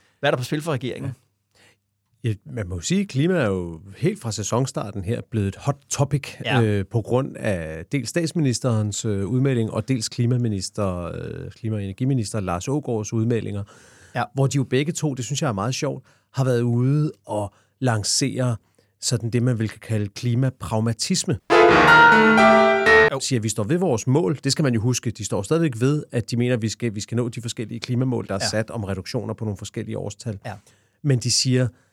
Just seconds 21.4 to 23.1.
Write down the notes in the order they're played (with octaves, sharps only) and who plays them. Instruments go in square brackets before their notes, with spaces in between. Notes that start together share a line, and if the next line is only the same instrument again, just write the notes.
[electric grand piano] E4 F4 G#4 A4 B4 F5
A#1 D#2 D#3
A#5 F6 F#6
A3
G4 E5 G5
D#2 A4 A#6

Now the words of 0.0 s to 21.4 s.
Hvad er der på spil for regeringen? Ja. Ja, man må sige, at klima er jo helt fra sæsonstarten her blevet et hot topic ja. øh, på grund af dels statsministerens øh, udmelding og dels klimaminister, øh, klima- og energiminister Lars Ågaards udmeldinger, ja. hvor de jo begge to, det synes jeg er meget sjovt, har været ude og lancere sådan det, man vil kalde klimapragmatisme.